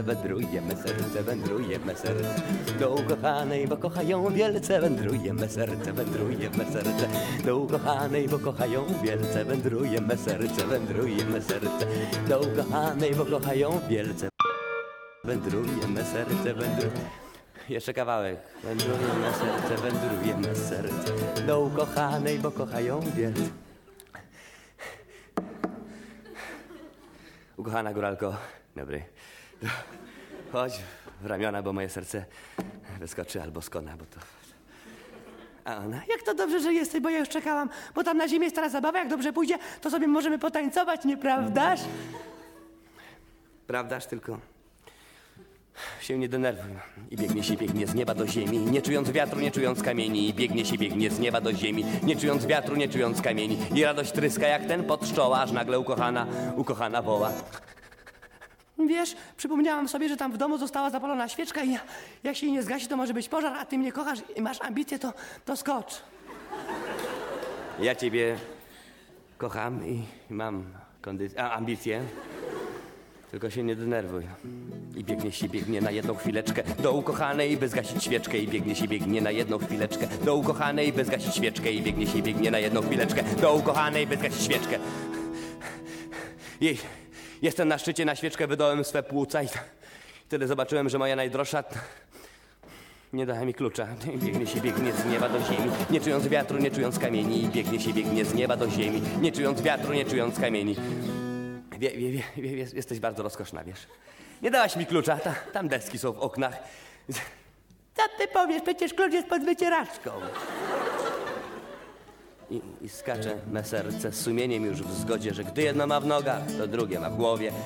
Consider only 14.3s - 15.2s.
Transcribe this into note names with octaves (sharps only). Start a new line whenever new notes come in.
A#4 C#5 D5 D6